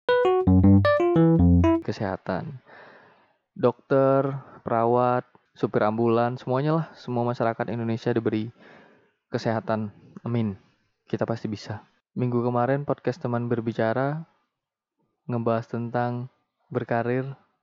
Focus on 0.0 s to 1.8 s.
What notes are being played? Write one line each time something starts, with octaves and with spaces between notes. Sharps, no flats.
B4
F#4
F#2
G2
D5
F4
E3
F2
E4